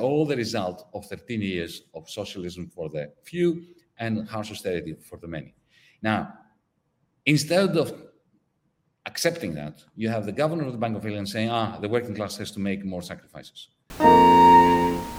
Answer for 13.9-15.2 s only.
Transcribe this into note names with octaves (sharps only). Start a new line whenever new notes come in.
F2 A#3 D#4 A#5